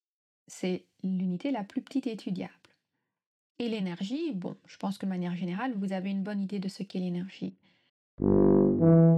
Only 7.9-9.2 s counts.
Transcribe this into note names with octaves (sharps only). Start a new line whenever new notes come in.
G1
E3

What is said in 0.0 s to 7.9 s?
c'est l'unité la plus petite étudiable. Et l'énergie, bon, je pense que de manière générale, vous avez une bonne idée de ce qu'est l'énergie.